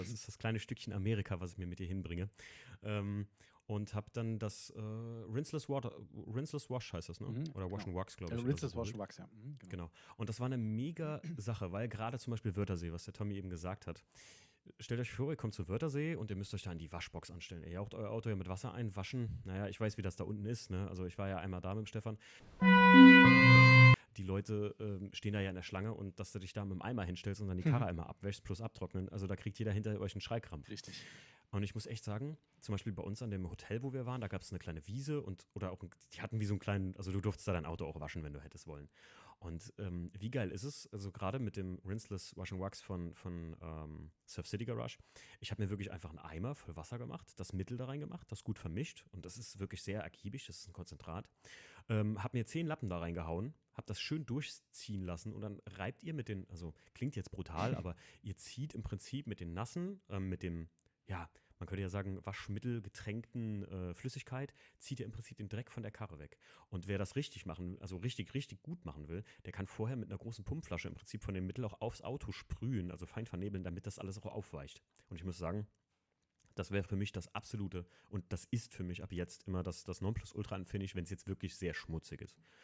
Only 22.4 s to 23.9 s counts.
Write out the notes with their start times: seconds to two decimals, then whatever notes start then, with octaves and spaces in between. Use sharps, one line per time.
22.62 F#3 B4
22.94 C4
23.24 B2 C5
23.56 B2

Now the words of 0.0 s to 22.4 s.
Das ist das kleine Stückchen Amerika, was ich mir mit dir hinbringe. Ähm, und habe dann das äh, Rinseless Water, Rinseless Wash heißt das, ne? Mhm, Oder Wash genau. and Wax, glaube ich. Äh, Rinseless Wash and Wax, ja. Mhm, genau. genau. Und das war eine mega Sache, weil gerade zum Beispiel Wörthersee, was der Tommy eben gesagt hat. Stellt euch vor, ihr kommt zu Wörthersee und ihr müsst euch da in die Waschbox anstellen. Ihr jaucht euer Auto ja mit Wasser ein, waschen. Naja, ich weiß, wie das da unten ist. Ne? Also ich war ja einmal da mit dem Stefan.